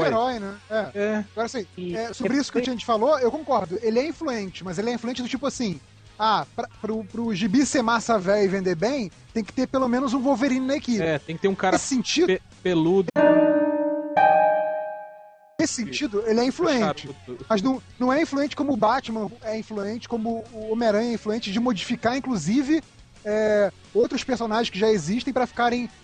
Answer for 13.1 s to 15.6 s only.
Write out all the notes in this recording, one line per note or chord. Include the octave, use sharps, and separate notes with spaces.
D4 D#4
D#5 G5 G#5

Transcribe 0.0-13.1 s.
Anti-herói, né? É. É, Agora assim, é, sobre isso que a gente falou, eu concordo. Ele é influente, mas ele é influente do tipo assim. Ah, pra, pro, pro gibi ser massa velho e vender bem, tem que ter pelo menos um Wolverine na equipe. é, tem que ter um cara Nesse sentido, pe- peludo.